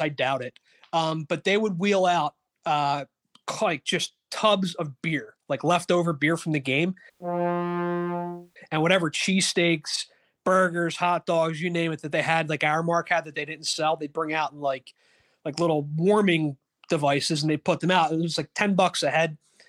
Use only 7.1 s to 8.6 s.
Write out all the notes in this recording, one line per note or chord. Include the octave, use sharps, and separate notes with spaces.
F3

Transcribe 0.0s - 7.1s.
I doubt it. Um, but they would wheel out uh, like just tubs of beer, like leftover beer from the game,